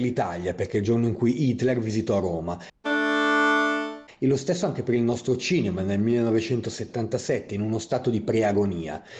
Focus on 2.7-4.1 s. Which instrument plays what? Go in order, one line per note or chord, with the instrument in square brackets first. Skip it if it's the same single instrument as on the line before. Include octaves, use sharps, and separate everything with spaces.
[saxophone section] A3 D4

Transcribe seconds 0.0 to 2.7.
l'Italia, perché è il giorno in cui Hitler visitò Roma.